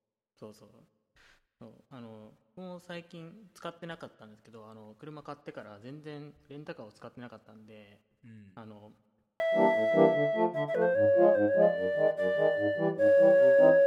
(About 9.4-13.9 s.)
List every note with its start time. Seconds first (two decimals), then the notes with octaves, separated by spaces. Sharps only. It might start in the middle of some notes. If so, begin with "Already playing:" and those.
Already playing: E5
9.53 E3 G3 A#3 D4
9.73 A2
9.93 E3 G3 A#3 D4
10.14 D3
10.35 F3 A3
10.54 D3 E5
10.68 E5
10.75 F3 A3 B4
10.82 C5
10.95 G#2 C#5
11.15 F3 G#3
11.35 G#2 C5
11.48 C#5
11.56 F3 G#3
11.62 D5
11.75 F#2
11.96 D#3 G#3
12.17 F#2 D5
12.37 D#3 G#3
12.57 G#2
12.77 E3 G3
12.97 G#2 C#5
13.18 E3 G3
13.38 C3
13.59 E3 G#3 C4 D#4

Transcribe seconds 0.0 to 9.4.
そうそうそう。あのもう最近使ってなかったんですけどあの車買ってから全然レンタカーを使ってなかったんでうん。あの